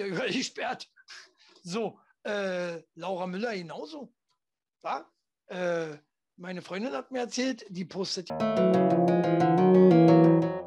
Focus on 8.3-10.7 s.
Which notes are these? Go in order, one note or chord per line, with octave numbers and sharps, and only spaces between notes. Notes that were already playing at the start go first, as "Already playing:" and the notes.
Already playing: D#2
A3
E3 F#3
C#3
D#2 F3
G#3
E3 F3
D3
D#3 F#3
C#4
E3 A#3
F#3
F2
F#3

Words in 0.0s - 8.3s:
ja überall gesperrt. So, äh, Laura Müller genauso. Ja? Äh, meine Freundin hat mir erzählt, die postet